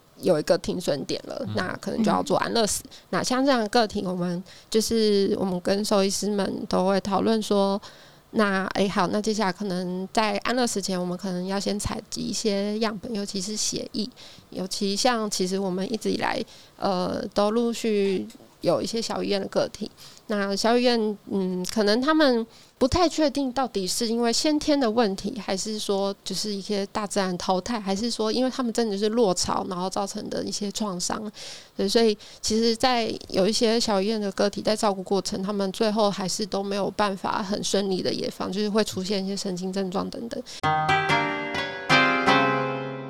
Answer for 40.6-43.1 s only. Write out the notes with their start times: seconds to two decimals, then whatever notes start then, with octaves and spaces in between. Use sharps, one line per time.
40.63 D#3
40.89 E4 G4
41.09 A#3 D4 A#4
41.54 B4 C#5
41.90 C4 F4 G4 G#4 C5 D5
42.26 C#3 A3 C4 C#4 B4 C5